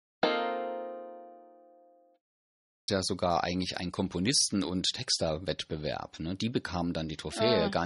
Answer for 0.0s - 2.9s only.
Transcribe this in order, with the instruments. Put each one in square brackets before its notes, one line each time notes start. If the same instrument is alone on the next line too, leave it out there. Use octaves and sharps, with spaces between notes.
[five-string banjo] A#3 C4 D#4 F4 A4